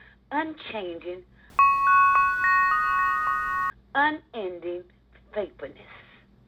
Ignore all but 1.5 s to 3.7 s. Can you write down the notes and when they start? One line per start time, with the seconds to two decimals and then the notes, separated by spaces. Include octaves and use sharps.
1.59 C#6
1.87 F#6
2.15 C#6
2.44 A#6
2.71 D#6
2.99 A#6
3.27 C#6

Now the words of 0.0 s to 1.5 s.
unchanging,